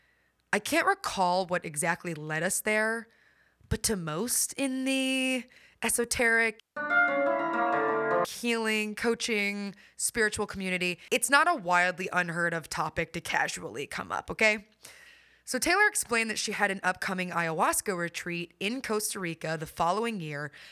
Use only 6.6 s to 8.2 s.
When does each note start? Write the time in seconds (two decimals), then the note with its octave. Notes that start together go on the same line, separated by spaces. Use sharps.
6.76 D4
6.90 F5
7.08 C#4
7.26 E4
7.39 A#5
7.53 A#3
7.72 D3
7.88 D3
8.11 F3